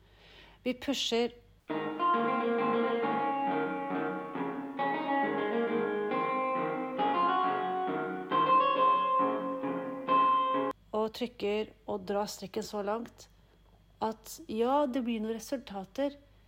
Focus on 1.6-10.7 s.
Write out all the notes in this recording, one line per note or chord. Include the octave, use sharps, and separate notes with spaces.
G#2 D#3 D#4
F4
G#2 D#3 A#3
C4
A#3
G#2 D#3 C4
A#3
C4
A#3
G#2 D#3 C#4
F#2 D#3
F#2 D#3
F2 C#3
F2 C#3 C#4
D#4
C#4
G#2 D#3 G#3
G#3
A#3
G#2 D#3 G#3
F2 D#3 C4
F2 D#3
F#2 C#3 G#4
F4
F#4
F#2 C#3
F#2 D#3
F#2 D#3 C5
C5
C#5
F#2 C#3 C5
F#2 C#3
F2 C#3
F2 C#3 C5
C#3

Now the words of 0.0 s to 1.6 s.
Vi pusher